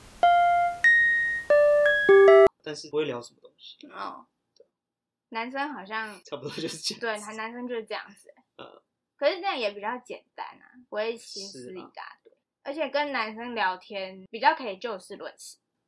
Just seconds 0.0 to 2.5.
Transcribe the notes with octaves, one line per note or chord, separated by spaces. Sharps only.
F5
A#6
D5
G#6
G4
E5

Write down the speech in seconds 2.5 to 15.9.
但是不会聊什么东西，哦，男生好像 差不多就是这样。对，他男生就是这样子。呃，可是这样也比较简单啊，不会心思一大堆，而且跟男生聊天比较可以就事论事，